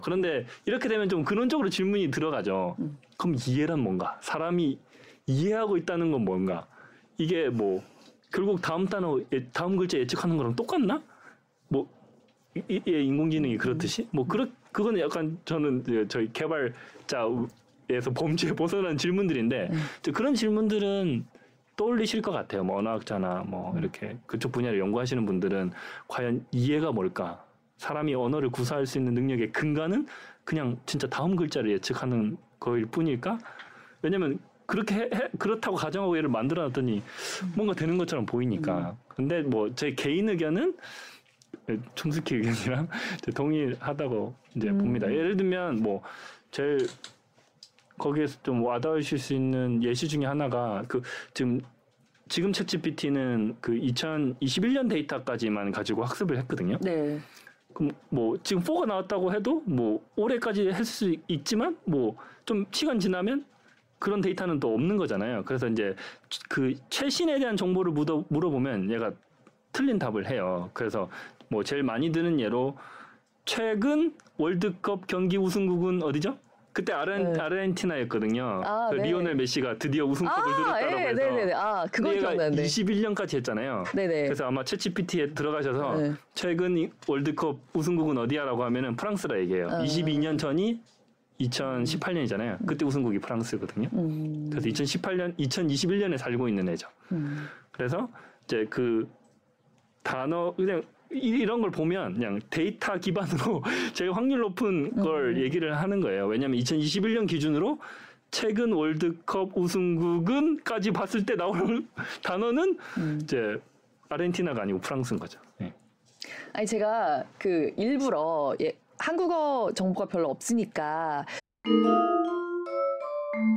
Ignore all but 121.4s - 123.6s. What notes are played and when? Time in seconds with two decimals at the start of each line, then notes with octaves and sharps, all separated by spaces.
121.65 A3 B3 D#4 A4 A#4
121.83 E4 F4 G#4 E5 F5 D#6
122.25 F4 C6
122.66 C#5 E5 E6
123.01 D5 C6 D6
123.34 A3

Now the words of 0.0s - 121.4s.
그런데 이렇게 되면 좀 근원적으로 질문이 들어가죠. 음. 그럼 이해란 뭔가? 사람이 이해하고 있다는 건 뭔가? 이게 뭐 결국 다음 단어 예- 다음 글자 예측하는 거랑 똑같나? 뭐 이, 이- 예, 인공지능이 그렇듯이 뭐 그렇 그거는 약간 저는 저희 개발자 에서 범주에 벗어난 질문들인데 이제 그런 질문들은 떠올리실 것 같아요. 뭐 언어학자나 뭐 이렇게 그쪽 분야를 연구하시는 분들은 과연 이해가 뭘까? 사람이 언어를 구사할 수 있는 능력의 근간은 그냥 진짜 다음 글자를 예측하는 거일 뿐일까? 왜냐면 그렇게 해, 해- 그렇다고 가정하고 얘를 만들어 놨더니 뭔가 되는 것처럼 보이니까. 근데 뭐 제 개인 의견은 춤스키 의견이랑 이제 동의하다고 이제 음. 봅니다. 예를 들면 뭐 제일 거기에서 좀 와닿으실 수 있는 예시 중에 하나가 그 지금 지금 챗GPT는 그 2021년 데이터까지만 가지고 학습을 했거든요. 네. 그럼 뭐 지금 4가 나왔다고 해도 뭐 올해까지 할 수 있지만 뭐 좀 시간 지나면 그런 데이터는 또 없는 거잖아요. 그래서 이제 그 최신에 대한 정보를 물어, 물어보면 얘가 틀린 답을 해요. 그래서 뭐 제일 많이 드는 예로 최근 월드컵 경기 우승국은 어디죠? 그때 아르헨, 네. 아르헨티나였거든요. 아, 그 네. 리오넬 메시가 드디어 우승컵을 아, 들었다고 예, 해서 네네네. 아, 얘가 기억나는데. 21년까지 했잖아요. 네네. 그래서 아마 챗GPT에 들어가셔서 네. 최근 이 월드컵 우승국은 어디야라고 하면은 프랑스라 얘기해요. 아. 22년 전이 2018년이잖아요. 그때 우승국이 프랑스거든요. 음, 그래서 2018년, 2021년에 살고 있는 애죠. 음. 그래서 이제 그 단어 그냥 이- 이런 걸 보면 그냥 데이터 기반으로 제일 확률 높은 걸 음. 얘기를 하는 거예요. 왜냐하면 2021년 기준으로 최근 월드컵 우승국은까지 봤을 때 나오는 단어는 음. 이제 아르헨티나가 아니고 프랑스인 거죠. 예. 아니 제가 그 일부러 예, 한국어 정보가 별로 없으니까